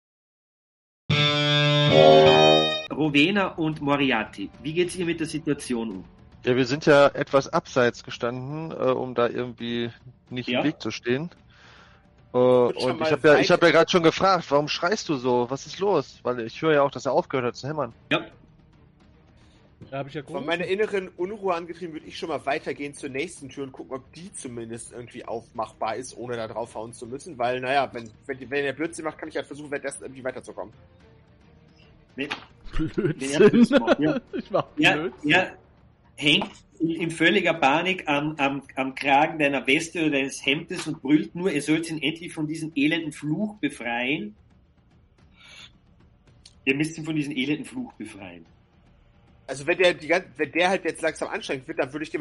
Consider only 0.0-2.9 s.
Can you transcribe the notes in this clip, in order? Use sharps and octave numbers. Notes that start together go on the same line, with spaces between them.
D3
D#2 C#4
D#5